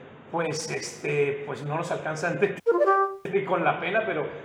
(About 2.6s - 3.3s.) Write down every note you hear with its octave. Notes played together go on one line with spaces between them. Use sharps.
A#4
F4
D5
G4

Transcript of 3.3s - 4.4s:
con la pena, pero